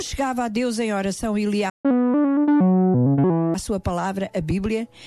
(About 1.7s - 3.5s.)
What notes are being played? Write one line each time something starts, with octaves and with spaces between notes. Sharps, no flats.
C#4
B3
D4
C#4
D4
D4
F#3
B2
C#3
C#3
F#3
E3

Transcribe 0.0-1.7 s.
me chegava a Deus em oração e lia